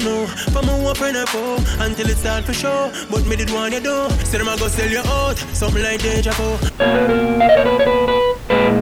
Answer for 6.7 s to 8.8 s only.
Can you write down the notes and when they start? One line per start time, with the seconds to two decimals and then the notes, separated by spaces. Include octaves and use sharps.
6.80 B2 A#3 C#5
6.95 B4
7.09 A#4
7.40 F5
7.49 D#5
7.57 C#5
7.65 B4
7.79 C#5
7.87 B4
8.08 B4
8.50 A#2 G#3 B4